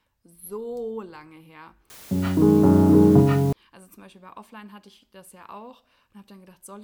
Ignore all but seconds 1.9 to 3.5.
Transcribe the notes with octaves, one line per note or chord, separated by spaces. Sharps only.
F#2
D#3 G#3
F#2
D#3 G#3
C#3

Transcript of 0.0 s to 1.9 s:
so lange her.